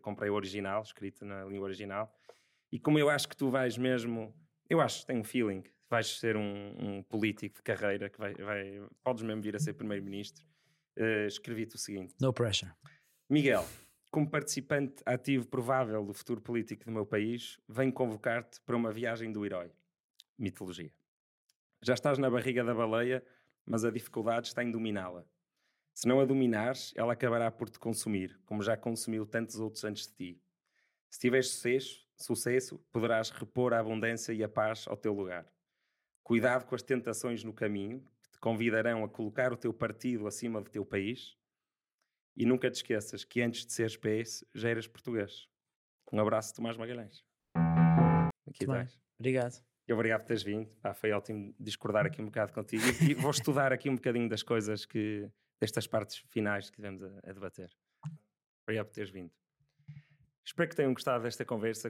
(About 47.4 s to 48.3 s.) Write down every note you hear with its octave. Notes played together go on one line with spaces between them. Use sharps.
E2
E2
F#1